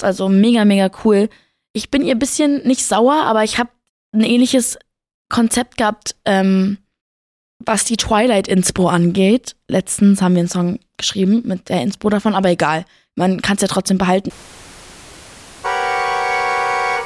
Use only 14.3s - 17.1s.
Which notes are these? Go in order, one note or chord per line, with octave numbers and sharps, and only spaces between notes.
G4 A#4 B4 C#5 F#5 C#6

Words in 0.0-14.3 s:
Also mega, mega cool. Ich bin ihr bisschen nicht sauer, aber ich habe ein ähnliches Konzept gehabt, ähm, was die Twilight Inspo angeht. Letztens haben wir einen Song geschrieben mit der Inspo davon, aber egal. Man kann es ja trotzdem behalten.